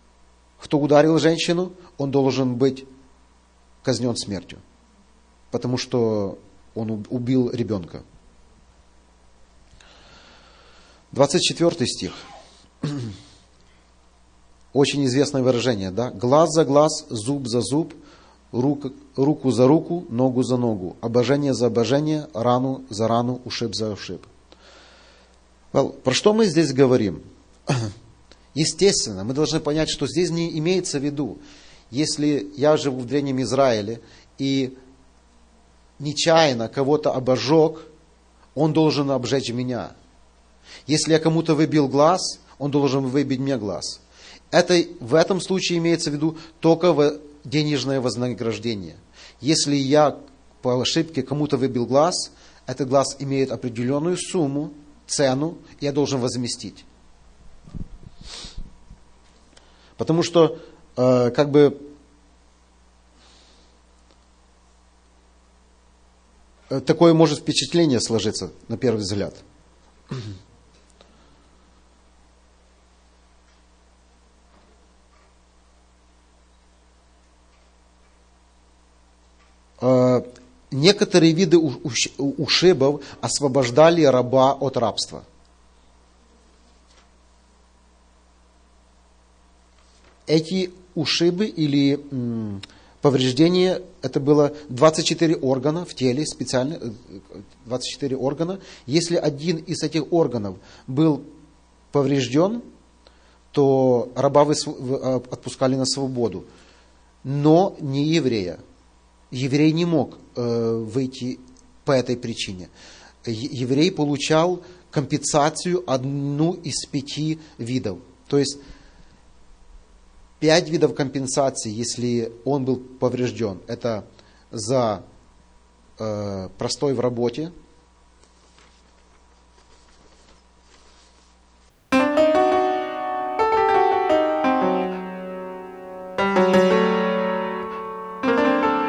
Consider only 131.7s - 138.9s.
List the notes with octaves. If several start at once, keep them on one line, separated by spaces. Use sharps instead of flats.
C4
D4
D#4
F#4
F#4
A4
A4
G4
G4
F#4
F#4
D#4
C4
F#3
G3
F#3
F#3
A3
C4
A#3
D4
C4
A4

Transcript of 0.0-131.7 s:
кто ударил женщину, он должен быть казнен смертью, потому что он убил ребенка. 24 стих. Очень известное выражение, да? Глаз за глаз, зуб за зуб, рук, руку за руку, ногу за ногу, обожение за обожение, рану за рану, ушиб за ушиб. Well, про что мы здесь говорим? Естественно, мы должны понять, что здесь не имеется в виду, если я живу в Древнем Израиле и нечаянно кого-то обожег, он должен обжечь меня. Если я кому-то выбил глаз, он должен выбить мне глаз. Это в этом случае имеется в виду только денежное вознаграждение. Если я по ошибке кому-то выбил глаз, этот глаз имеет определенную сумму, цену, я должен возместить. Потому что, э, как бы, э, такое может впечатление сложиться на первый взгляд. Э, некоторые виды ушибов освобождали раба от рабства. Эти ушибы или повреждения, это было 24 органа в теле, специально 24 органа. Если один из этих органов был поврежден, то раба э, отпускали на свободу, но не еврея еврей не мог э, выйти по этой причине. еврей получал компенсацию одну из пяти видов. То есть пять видов компенсации, если он был поврежден. Это за э, простой в работе,